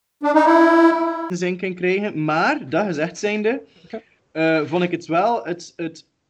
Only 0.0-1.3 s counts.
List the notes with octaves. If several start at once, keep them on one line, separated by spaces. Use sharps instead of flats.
D4
D#4
E4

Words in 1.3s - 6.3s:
de zinking krijgen. Maar, dat gezegd zijnde, eh, vond ik het wel het, het